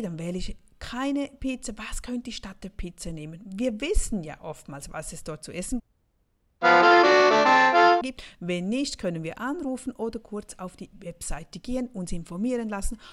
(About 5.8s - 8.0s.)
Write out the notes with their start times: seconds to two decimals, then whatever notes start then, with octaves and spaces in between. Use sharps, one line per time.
6.64 F3 B3 F5
6.82 F4 A4 F5
7.03 D4 F#4
7.31 A3 D4
7.45 C4 A5
7.74 F4 A4 F5